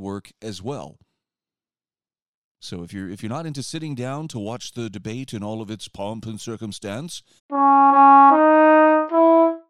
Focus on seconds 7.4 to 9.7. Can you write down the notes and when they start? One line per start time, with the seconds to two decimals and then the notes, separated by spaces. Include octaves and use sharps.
7.52 C#4
7.92 C#4
8.31 D#4
9.12 E4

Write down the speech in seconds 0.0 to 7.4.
work as well. So if you're if you're not into sitting down to watch the debate in all of its pomp and circumstance,